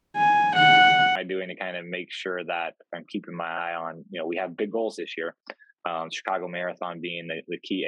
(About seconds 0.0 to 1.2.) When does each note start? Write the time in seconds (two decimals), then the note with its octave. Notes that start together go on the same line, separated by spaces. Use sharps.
0.17 G#5
0.56 F#5